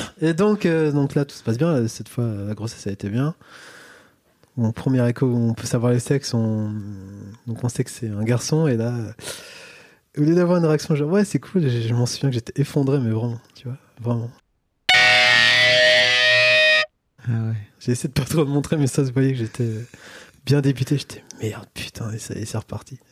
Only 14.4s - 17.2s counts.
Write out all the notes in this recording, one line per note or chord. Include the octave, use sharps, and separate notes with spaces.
D#5 F#5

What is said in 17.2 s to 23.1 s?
Ah ouais. J'ai essayé de pas trop le montrer, mais ça se voyait que j'étais bien dépité. J'étais merde, putain, et ça et c'est reparti.